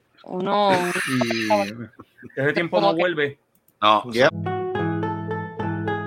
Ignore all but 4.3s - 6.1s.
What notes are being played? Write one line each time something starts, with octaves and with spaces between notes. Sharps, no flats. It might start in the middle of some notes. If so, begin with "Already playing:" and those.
Already playing: G#2 E3
F#4
G#2 E3 G#4
A4
A4
G#2 E3 A4
G#4